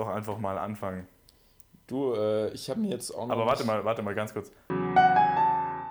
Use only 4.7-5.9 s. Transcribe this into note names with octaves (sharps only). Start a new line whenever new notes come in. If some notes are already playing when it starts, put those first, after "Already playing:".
Already playing: E2 C#3 F#3
F#5
G#5
A5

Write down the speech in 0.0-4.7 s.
auch einfach mal anfangen. Du, äh, ich habe mir jetzt auch noch. Aber warte mal, warte mal ganz kurz.